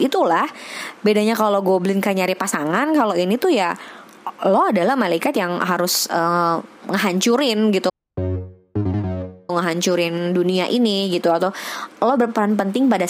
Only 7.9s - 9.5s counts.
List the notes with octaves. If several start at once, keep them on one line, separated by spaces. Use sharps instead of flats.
F#2
G#2
F#2
G#2
F#2